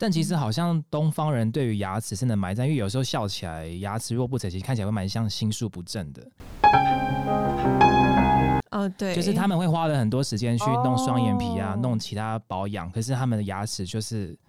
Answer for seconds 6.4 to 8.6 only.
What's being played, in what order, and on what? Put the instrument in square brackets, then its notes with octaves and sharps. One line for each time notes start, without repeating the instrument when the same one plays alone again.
[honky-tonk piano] G#5
[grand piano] C#3 [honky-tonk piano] G5
[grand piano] G#3 C4
C#3
G#3 C4
C#2
C3 G3
[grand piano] C#2 [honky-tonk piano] G#5
[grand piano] C3 G3
C2
C3 D#3